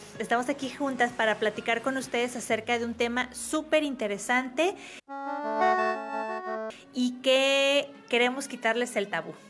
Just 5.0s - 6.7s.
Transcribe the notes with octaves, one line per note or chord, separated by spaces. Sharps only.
C#4
D4
A3
F#4 F#5
A3 A5
C#4
A3
F#4
A3